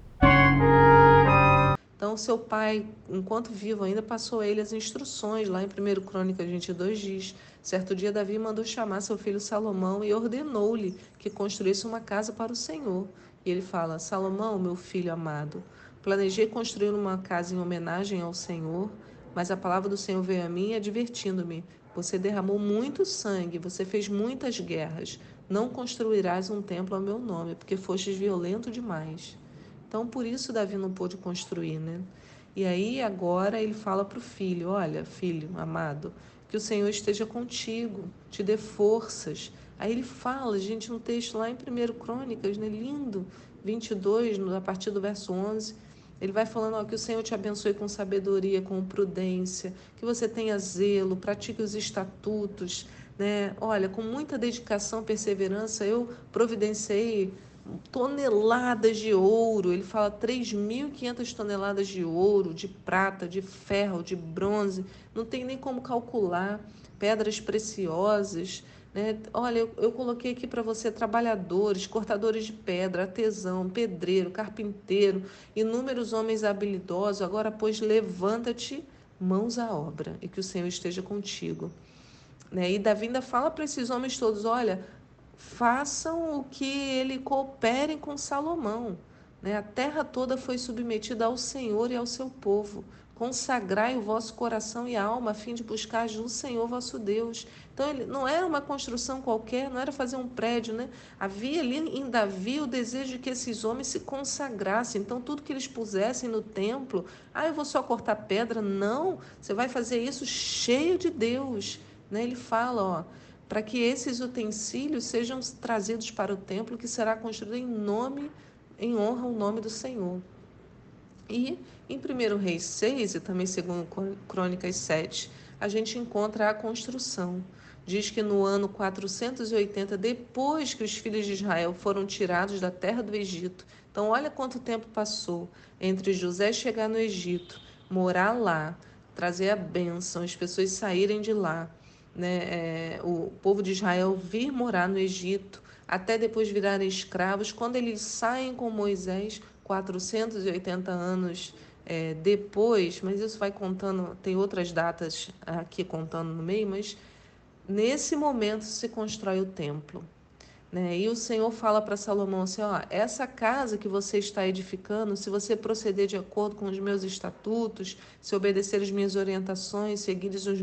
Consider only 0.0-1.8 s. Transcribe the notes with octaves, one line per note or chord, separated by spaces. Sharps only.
F#1 G2 C#4 C#5 F#5 C6
G#4 A#4
G3 C5 D#6